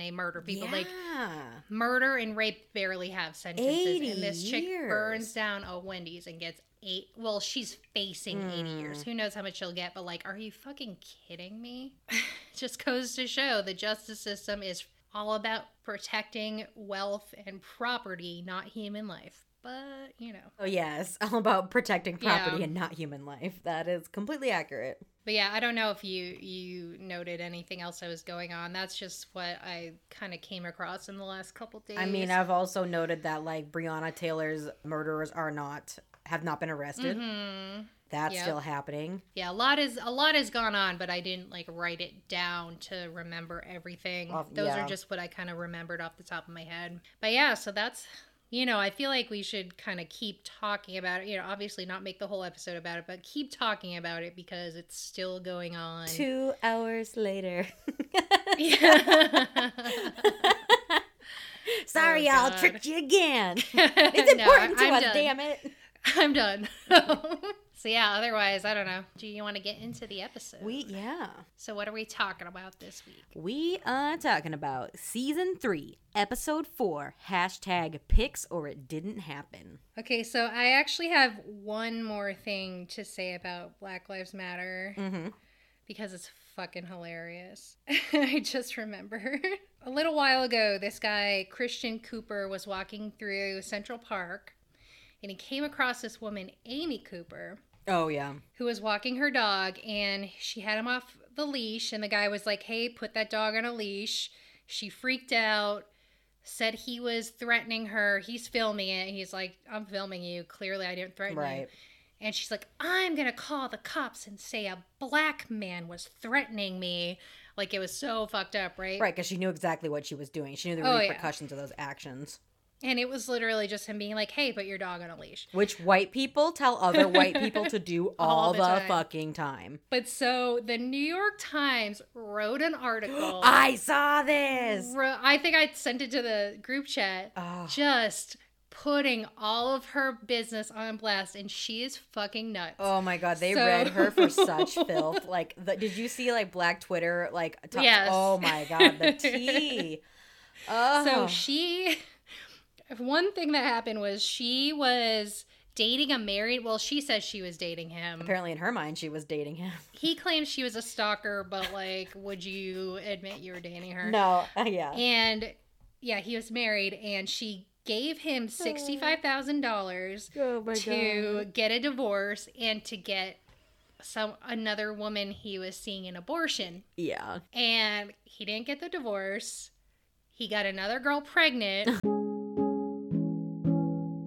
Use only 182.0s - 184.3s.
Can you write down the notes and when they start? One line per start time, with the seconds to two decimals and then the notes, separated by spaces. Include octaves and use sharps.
182.03 G#3 C#4 G#4
182.57 G#3 C#4 G#4
183.11 E3 G#3 C#4
183.65 E3 G#3 C#4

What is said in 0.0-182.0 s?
they murder people. Like yeah. murder and rape barely have sentences. 80 and this chick years. burns down a Wendy's and gets eight. Well, she's facing 80 Hmm. years. Who knows how much she'll get? But like, are you fucking kidding me? Just goes to show the justice system is all about protecting wealth and property, not human life. But you know. Oh yes, all about protecting property Yeah. and not human life. That is completely accurate. But yeah, I don't know if you you noted anything else that was going on. That's just what I kind of came across in the last couple days. I mean, I've also noted that like Breonna Taylor's murderers are not have not been arrested. Mm-hmm. That's Yep. still happening. Yeah, a lot is a lot has gone on, but I didn't like write it down to remember everything. Off- Those yeah. are just what I kind of remembered off the top of my head. But yeah, so that's you know, I feel like we should kind of keep talking about it. You know, obviously not make the whole episode about it, but keep talking about it because it's still going on. Two hours later. Sorry, Oh, y'all God. tricked you again. It's No, important to I'm us, done. damn it. I'm done. So yeah, otherwise, I don't know. Do you want to get into the episode? We yeah. So what are we talking about this week? We are talking about season three, episode four, hashtag pics or it didn't happen. Okay, so I actually have one more thing to say about Black Lives Matter Mm-hmm. because it's fucking hilarious. I just remembered a little while ago, this guy Christian Cooper was walking through Central Park, and he came across this woman, Amy Cooper. Oh yeah. who was walking her dog and she had him off the leash and the guy was like hey put that dog on a leash she freaked out said he was threatening her he's filming it he's like i'm filming you clearly i didn't threaten you and she's like i'm gonna call the cops and say a black man was threatening me like it was so fucked up right Right, because she knew exactly what she was doing. She knew the Oh, yeah. repercussions of those actions. And it was literally just him being like hey put your dog on a leash Which white people tell other white people to do all, All the the, time. fucking time. but so the new york times wrote an article I saw this. Ro- I think I sent it to the group chat. Oh. Just putting all of her business on blast, and she is fucking nuts. Oh my god, they So- read her for such filth. Like, the, did you see like Black Twitter? Like, Yes. oh my god, the tea. Oh, So she, one thing that happened was she was dating a married. Well, she says she was dating him. apparently in her mind, she was dating him. He claims she was a stalker, but like, would you admit you were dating her? No, uh, yeah, And yeah, he was married, and she gave him oh. sixty-five thousand dollars oh my to get a divorce and to get some another woman he was seeing an abortion yeah. and he didn't get the divorce he got another girl pregnant